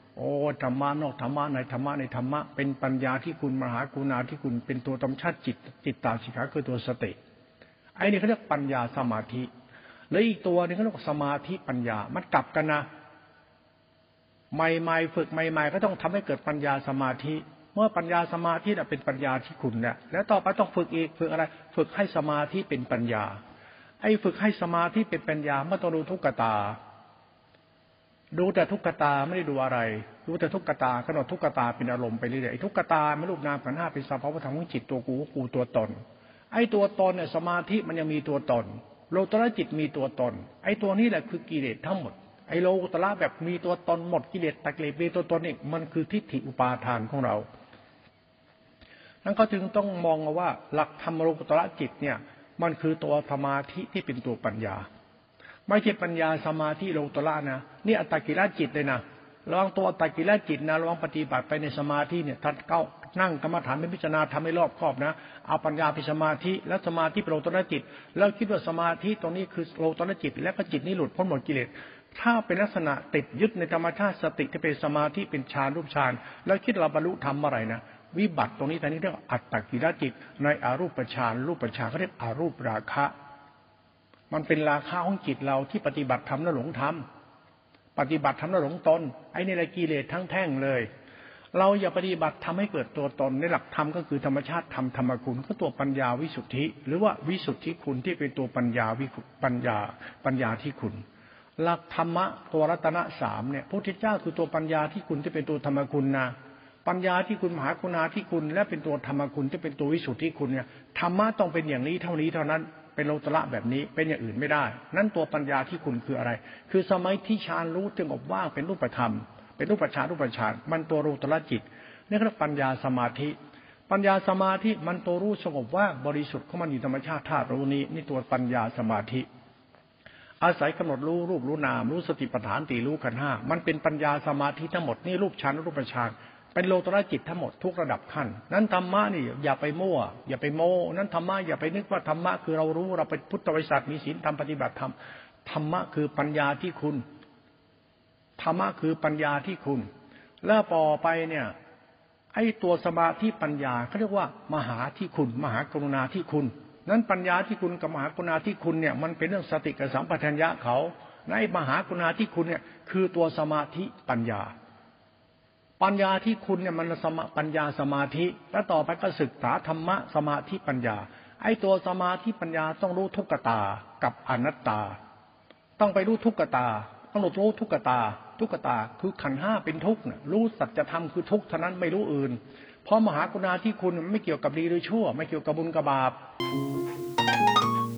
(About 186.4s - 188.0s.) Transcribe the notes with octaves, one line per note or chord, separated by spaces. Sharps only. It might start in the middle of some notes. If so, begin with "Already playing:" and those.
Already playing: C3 F4 C6
C#3
F4
F4
A#2 A#5
G5
G#5
G#3
A#5
D#6
A#2 C#6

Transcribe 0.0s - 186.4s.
โอ้ธรรมะนอกธรรมะในธรรมะในธรรมะเป็นปัญญาที่คุณมหากุณาที่คุณเป็นตัวตำชาติจิตจิตตาสิกขาคือตัวสติไอ้นี่เขาเรียกปัญญาสมาธิแล้วอีกตัวนึงเขาเรียกสมาธิปัญญา มันกลับกันนะใหม่ๆฝึกใหม่ ๆ ก็ต้องทำให้เกิดปัญญาสมาธิเมื่อปัญญาสมาธิเป็นปัญญาที่คุณเนี่ยแล้วต่อไปต้องฝึกอีกฝึกอะไรฝึกให้สมาธิเป็นปัญญาไอ้ฝึกให้สมาธิเป็นปัญญาเมื่อต้องดูทุกขตาดูแต่ทุกขตาไม่ได้ดูอะไรดูแต่ทุกขตากำหนดทุกขตาเป็นอารมณ์ไปเรื่อยๆทุกขตาไม่รูปนามขันห้าเป็นสภาวะธรรมของจิตตัวกูกูตัวตนไอ้ตัวตนเนี่ยสมาธิมันยังมีตัวตนโลตระจิตมีตัวตนไอ้ตัวนี้แหละคือกิเลสทั้งหมดไอ้โลตระแบบมีตัวตนหมดกิเลสตะเกียบมีตัวตนอีกมันคือทิฏฐิอุปาทานของเรานั้นเขาจึงต้องมองว่า หลักธรรมโลกุตระจิตเนี่ยมันคือตัวสมาธิที่เป็นตัวปัญญาไม่ใช่ปัญญาสมาธิโลกุตระนะนี่อัตตกิรจิตเลยนะระวังตัวอัตตกิรจิตนะระวังปฏิบัติไปในสมาธิเนี่ยท่านเก้านั่งกรรมฐานไม่พิจารณาทำให้รอบครอบนะเอาปัญญาพิสมาธิแล้วสมาธิเป็นโลกุตระจิตแล้วคิดว่าสมาธิตรงนี้คือโลกุตระจิต แล้วก็จิตนี้หลุดพ้นหมดกิเลสถ้าเป็นลักษณะติดยึดในธรรมชาติสติที่เป็นสมาธิเป็นฌานรูปฌานแล้วคิดเราบรรลุธรรมเมื่อไรนะวิบัติตรงนี้ท่านี้เรียกว่าอัตตกิรจิตในอารูปฌานรูปฌานเขาเรียกอารูปราคะมันเป็นราคะของจิตเราที่ปฏิบัติธรรมแล้วหลงธรรมปฏิบัติธรรมแล้วหลงตนไอ้นี่แหละกิเลสทั้งแท่งเลยเราอย่าปฏิบัติทำให้เกิดตัวตนในหลักธรรมก็คือธรรมชาติธรรมธรรมคุณก็ตัวปัญญาวิสุทธิ หรือว่าวิสุทธิคุณที่เป็นตัวปัญญาวิปัญญาปัญญาที่คุณหลักธรรมะตัวรัตนะสามเนี่ยพระพุทธเจ้าคือตัวปัญญาที่คุณที่เป็นตัวธรรมคุณนะปัญญาที่คุณมหาคุณาที่คุณและเป็นตัวธรรมคุณที่เป็นตัววิสุทธิคุณเนี่ยธรรมะต้องเป็นอย่างนี้เท่านี้เท่านั้นเป็นโลตระแบบนี้เป็นอย่างอื่นไม่ได้ นั่นตัวปัญญาที่คุณคืออะไรคือสมัยที่ฌานรู้จึงอบว่างเป็นรูปธรรมเป็นรูปฌานรูปฌานมันตัวรูตระจิตนี่คือปัญญาสมาธิปัญญาสมาธิมันตัวรู้สงบว่าบริสุทธิ์ของมันอยู่ธรรมชาติธาตุรู้นี้นี่ตัวปัญญาสมาธิอาศัยกำหนดรู้รูปรู้นามรู้สติปัฏฐานตีรู้ขันห้ามันเป็นปัญญาสมาธิทั้งหมดนี่รูปฌานรูปฌานเป็นโลตระจิตทั้งหมดทุกระดับขั้น นั้นธรรมะนี่อย่าไปมั่ว อย่าไปโม้นั้นธรรมะอย่าไปนึกว่าธรรมะคือเรารู้เราเป็นพุทธบริษัทมีศีลทำปฏิบัติธรรมธรรมะคือปัญญาที่คุณธรรมะคือปัญญาที่คุณแล้วต่อไปเนี่ยไอ้ตัวสมาธิปัญญาเขาเรียกว่า มหาที่คุณ มหากรุณาที่คุณนั้นปัญญาที่คุณกับมหากรุณาที่คุณเนี่ย มันเป็นเรื่องสติกับสัมปชัญญะเขาในมหากรุณาที่คุณเนี่ย คือตัวสมาธิปัญญาปัญญาที่คุณเนี่ยมันสมาปัญญาสมาธิ แล้วต่อไปก็ศึกษาธรรมะสมาธิปัญญาไอ้ตัวสมาธิปัญญาต้องรู้ทุกขตากับอนัตตาต้องไปรู้ทุกขตาต้องรู้ทุกขตาทุกขตาคือขันห้าเป็นทุกข์รู้สัจธรรมคือทุกข์เท่านั้นไม่รู้อื่นเพราะมหากรุณาที่คุณไม่เกี่ยวกับดีหรือชั่ว ไม่เกี่ยวกับบุญกับบาป